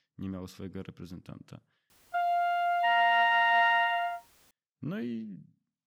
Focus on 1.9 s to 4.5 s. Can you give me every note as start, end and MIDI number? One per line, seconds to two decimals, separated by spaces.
2.14 4.14 77
2.84 4.22 82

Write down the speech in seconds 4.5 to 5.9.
No i